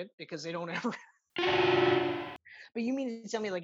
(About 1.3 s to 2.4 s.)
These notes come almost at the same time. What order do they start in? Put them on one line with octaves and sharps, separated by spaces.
F4 F#4 D4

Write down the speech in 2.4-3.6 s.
but you mean to tell me like